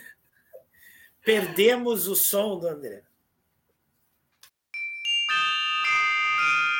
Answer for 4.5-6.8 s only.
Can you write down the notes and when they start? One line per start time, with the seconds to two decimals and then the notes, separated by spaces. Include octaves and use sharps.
4.74 D7
5.05 F7
5.29 D#6 G6 A6 E7 G7
5.84 D#6 C7 D7
6.38 F6 D7 D#7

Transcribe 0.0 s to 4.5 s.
Perdemos o som do André.